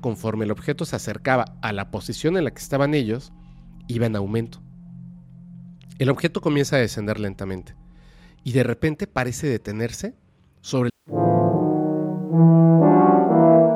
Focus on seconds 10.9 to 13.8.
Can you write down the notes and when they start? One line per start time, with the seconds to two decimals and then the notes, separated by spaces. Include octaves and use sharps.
11.10 E2 A2 D3 E3 F3
11.50 D#3 F#3
12.30 E3
12.78 F3 G3 C#4 D4 F#4
13.26 E3 A#3 E4